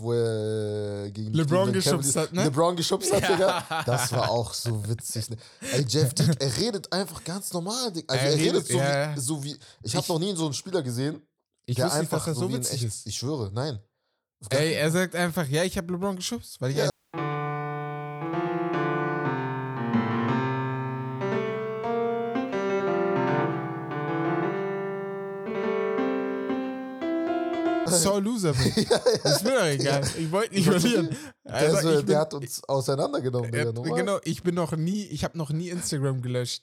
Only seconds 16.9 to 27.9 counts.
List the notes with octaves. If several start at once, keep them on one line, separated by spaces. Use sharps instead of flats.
E3
D3
E3
F3
E3
D3
C3
A#2
A2
A#2
C3
G3
A3
A#3
C4
G3
G3
G3
F3
C3
D3
E3
D3
E3
F3
G3
A3
G3
A3
C4
C4
E4
F4
E4
F4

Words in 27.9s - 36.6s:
ein Sore Loser bin. Ist mir doch egal. Ich wollte nicht verlieren. der, Also, so, ich der bin- hat uns auseinandergenommen, Ja, Digga. genau, ich bin noch nie, ich habe noch nie Instagram gelöscht.